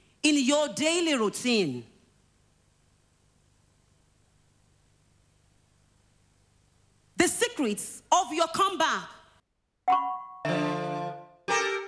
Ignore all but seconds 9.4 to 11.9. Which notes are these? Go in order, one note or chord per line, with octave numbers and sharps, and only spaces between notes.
F#5 B5 C#6
D3 F3 E5
G4 A4 A#4